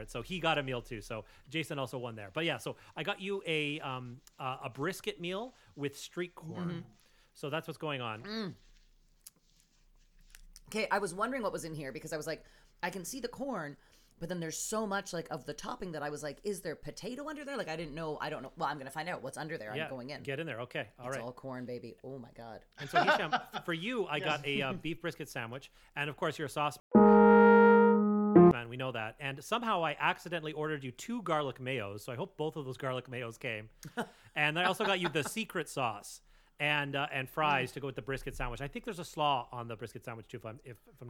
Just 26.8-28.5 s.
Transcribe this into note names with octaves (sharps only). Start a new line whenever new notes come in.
G#3 A#4
F3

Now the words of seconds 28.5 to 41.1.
man. We know that. And somehow, I accidentally ordered you two garlic mayos. So I hope both of those garlic mayos came. and I also got you the secret sauce and uh, and fries to go with the brisket sandwich. I think there's a slaw on the brisket sandwich too, if I'm if, if I'm